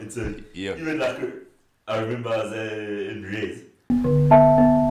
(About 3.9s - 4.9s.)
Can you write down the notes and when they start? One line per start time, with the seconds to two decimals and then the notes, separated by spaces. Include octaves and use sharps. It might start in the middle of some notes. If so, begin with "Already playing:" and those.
Already playing: B3
4.04 D3
4.31 B3 E5 A5
4.58 B3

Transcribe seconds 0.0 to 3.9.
It's a yeah. even like I remember I was uh, in Red,